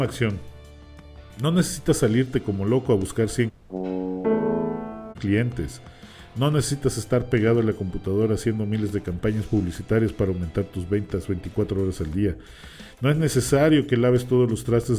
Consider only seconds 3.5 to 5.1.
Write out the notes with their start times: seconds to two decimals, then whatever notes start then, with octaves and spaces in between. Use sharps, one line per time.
3.72 F#2
4.24 E2 A3